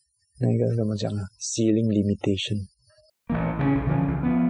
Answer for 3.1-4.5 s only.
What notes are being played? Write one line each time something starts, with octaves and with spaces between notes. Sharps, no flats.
A1 E3 A#3
C#3 A#3 C#4
B1
D3 E3 F3 C#4
C#2 E3
F3 B3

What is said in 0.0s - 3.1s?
那个怎么讲啊？Ceiling limitation